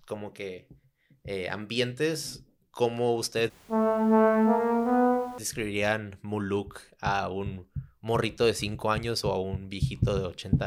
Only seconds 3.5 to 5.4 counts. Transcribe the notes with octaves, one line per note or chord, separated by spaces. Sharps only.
A3
A3
A#3
B3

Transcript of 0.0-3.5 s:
como que eh, ambientes ¿cómo ustedes